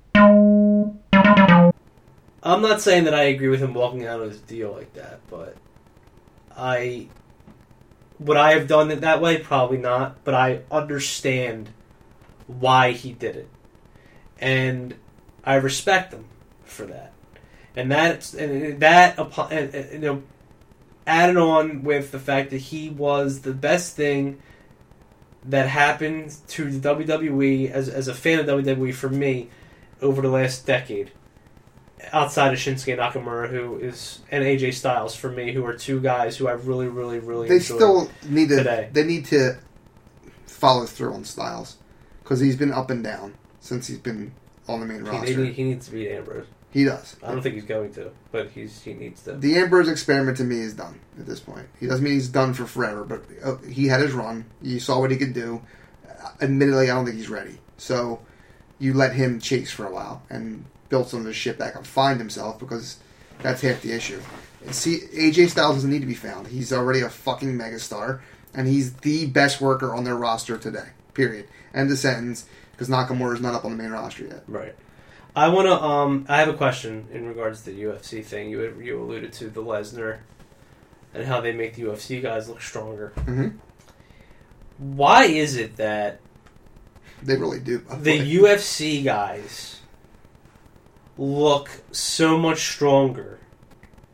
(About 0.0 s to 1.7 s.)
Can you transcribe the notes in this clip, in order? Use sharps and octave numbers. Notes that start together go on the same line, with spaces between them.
G#3
G3
G#3
G3
F3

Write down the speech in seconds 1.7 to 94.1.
I'm not saying that I agree with him walking out of his deal like that, but I would I have done it that way? Probably not, but I understand why he did it, and I respect him for that. And that's and that upon and, and, you know, added on with the fact that he was the best thing that happened to the WWE as, as a fan of WWE for me over the last decade. Outside of Shinsuke Nakamura, who is and AJ Styles for me, who are two guys who I really, really, really They still need to. today. They need to follow through on Styles because he's been up and down since he's been on the main he, roster. he, he needs to beat Ambrose. He does. I don't think he's going to, but he's he needs to. The Ambrose experiment to me is done at this point. He doesn't mean he's done for forever, but uh, he had his run. You saw what he could do. Admittedly, I don't think he's ready. So you let him chase for a while and build some of his shit back up, find himself because that's half the issue. And see, AJ Styles doesn't need to be found. He's already a fucking megastar, and he's the best worker on their roster today. Period. End of sentence. Because Nakamura is not up on the main roster yet. Right. I want to. Um, I have a question in regards to the UFC thing. You you alluded to the Lesnar and how they make the UFC guys look stronger. hmm Why is it that They really do. the. UFC guys look so much stronger